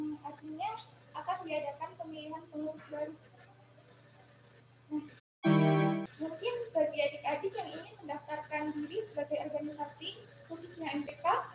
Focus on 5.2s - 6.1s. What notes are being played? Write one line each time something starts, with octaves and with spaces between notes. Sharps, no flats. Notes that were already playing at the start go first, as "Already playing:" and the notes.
D#3 G3 E4 G5 C#6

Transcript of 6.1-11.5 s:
mungkin bagi adik-adik yang ingin mendaftarkan diri sebagai organisasi, khususnya MPK,